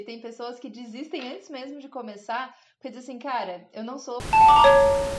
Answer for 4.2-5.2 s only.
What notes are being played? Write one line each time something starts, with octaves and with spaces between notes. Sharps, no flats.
A5
F#5
D6
A#5
C#5